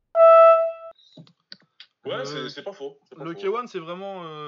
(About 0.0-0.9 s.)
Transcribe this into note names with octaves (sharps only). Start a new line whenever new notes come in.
E5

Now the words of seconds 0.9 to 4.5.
Ouais, c'est pas faux. le K1, c'est vraiment